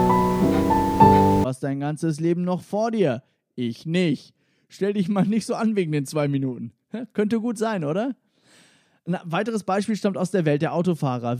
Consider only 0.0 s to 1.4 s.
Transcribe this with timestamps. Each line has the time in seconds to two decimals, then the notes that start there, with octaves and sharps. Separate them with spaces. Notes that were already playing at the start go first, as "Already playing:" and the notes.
Already playing: B2 F#3 A5
0.09 B5
0.39 F#2 E3 G3
0.70 A5
1.00 G2 D3 G3 A5